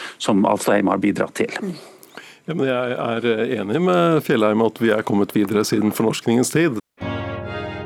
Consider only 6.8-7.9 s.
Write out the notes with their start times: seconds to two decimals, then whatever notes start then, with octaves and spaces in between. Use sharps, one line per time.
7.01 C2 F2 G#2 A#3 C#4
7.46 D#4 G#4 F5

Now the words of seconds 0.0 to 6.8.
som Alstheim har bidratt til. Ja, jeg er enig med Fjellheim at vi er kommet videre siden fornorskningens tid.